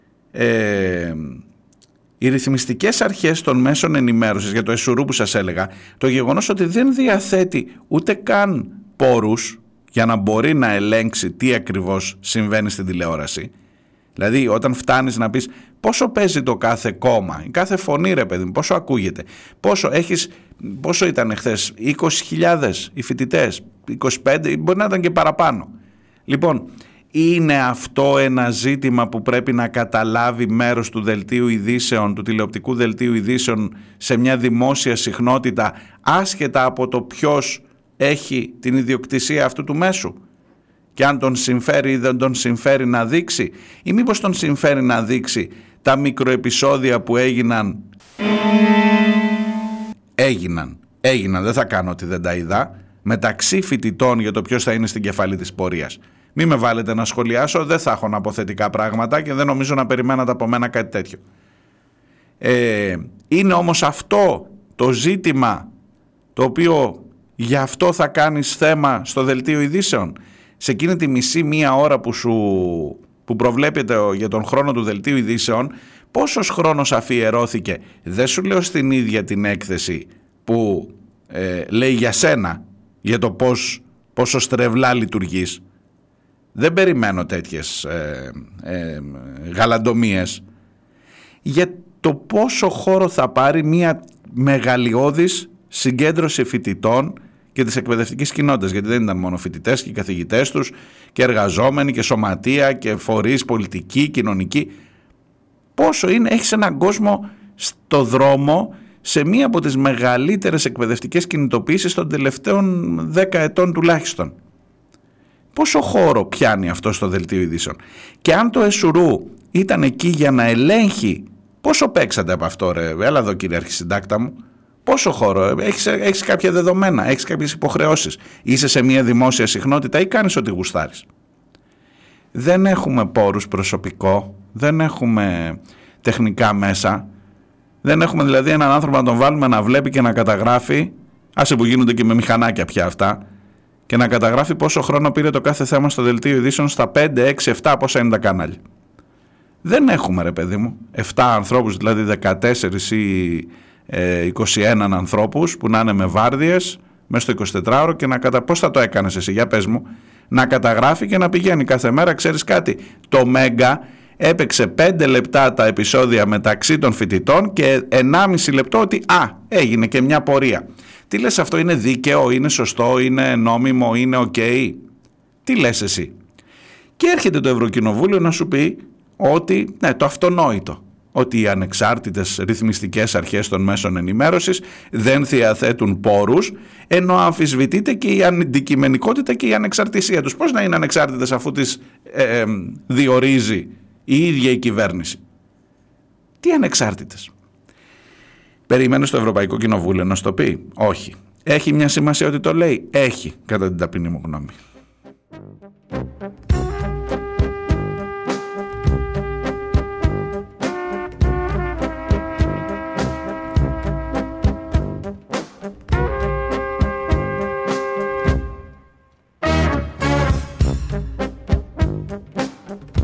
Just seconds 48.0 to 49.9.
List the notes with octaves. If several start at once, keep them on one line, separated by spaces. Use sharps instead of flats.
G#3 A3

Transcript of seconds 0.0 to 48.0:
ε, οι ρυθμιστικές αρχές των μέσων ενημέρωσης για το εσουρού που σας έλεγα, το γεγονός ότι δεν διαθέτει ούτε καν πόρους για να μπορεί να ελέγξει τι ακριβώς συμβαίνει στην τηλεόραση. Δηλαδή όταν φτάνεις να πεις πόσο παίζει το κάθε κόμμα, η κάθε φωνή ρε παιδί μου, πόσο ακούγεται, πόσο, έχεις, πόσο ήταν χθες, 20.000 οι φοιτητές, 25, μπορεί να ήταν και παραπάνω. Λοιπόν, είναι αυτό ένα ζήτημα που πρέπει να καταλάβει μέρος του δελτίου ειδήσεων, του τηλεοπτικού δελτίου ειδήσεων σε μια δημόσια συχνότητα άσχετα από το ποιος έχει την ιδιοκτησία αυτού του μέσου. Και αν τον συμφέρει ή δεν τον συμφέρει να δείξει ή μήπως τον συμφέρει να δείξει τα μικροεπισόδια που έγιναν,